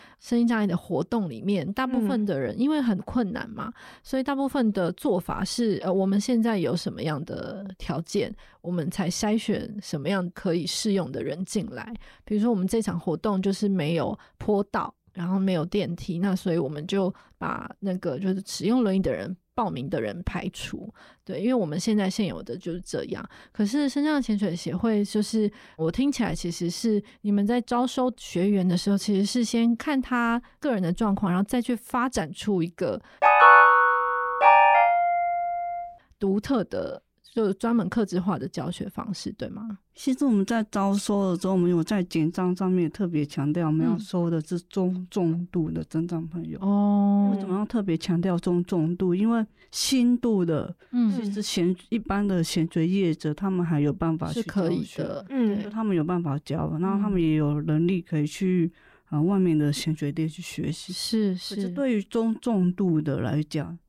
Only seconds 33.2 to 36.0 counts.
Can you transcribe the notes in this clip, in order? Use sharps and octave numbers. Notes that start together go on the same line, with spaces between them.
D5 F#5 G#5 A5 B5 D#6
B4 A#5 C#6 D#6 E6 F#6
D5 G5 G#5 A#5 D6
F5